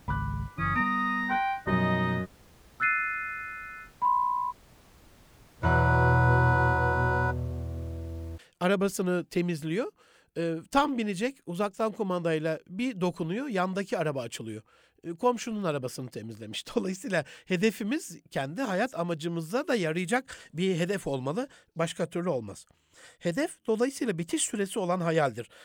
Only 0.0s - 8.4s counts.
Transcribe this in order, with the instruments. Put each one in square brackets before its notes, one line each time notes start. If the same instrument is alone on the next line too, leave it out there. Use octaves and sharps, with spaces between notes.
[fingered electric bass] G#1 C#2 [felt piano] B5 D6 F#6
[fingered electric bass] F#1 E3 [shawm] C#4 [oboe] D#6
[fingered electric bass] G3 B3 [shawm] A#5 [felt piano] D7
[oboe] G5 [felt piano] C6 F#6 A#6
[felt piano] F#2 [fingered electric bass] B2 F3 G3 [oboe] D#4 [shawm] D#5
[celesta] E6 F#6 A6 C7 D#7
B5 C6
[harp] E2 F#6 [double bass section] B2 [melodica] F#3 B4